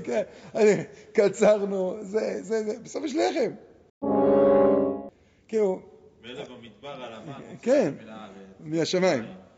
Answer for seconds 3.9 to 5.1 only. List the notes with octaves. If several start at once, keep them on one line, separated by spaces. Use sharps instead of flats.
D2 G2 G#3 C#4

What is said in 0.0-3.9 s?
כן, קצרנו, זה, זה, זה, בסוף יש לחם.